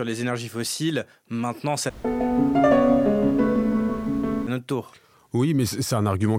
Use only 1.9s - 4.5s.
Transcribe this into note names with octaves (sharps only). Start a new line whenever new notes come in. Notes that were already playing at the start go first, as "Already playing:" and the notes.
B3 A4
B3
C#3
C#3 F5
D5
B3 C#5
C#3
G#3
C#3
A3 B4
A3
A3
A3
C#3
A3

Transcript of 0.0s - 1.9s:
les énergies fossiles, maintenant c'est